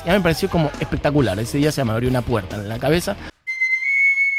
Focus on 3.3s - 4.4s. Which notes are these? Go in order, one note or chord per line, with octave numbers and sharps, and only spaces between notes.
C7
C7
C7
C#7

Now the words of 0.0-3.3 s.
Y a mí me pareció como espectacular. Ese día se me abrió una puerta en la cabeza.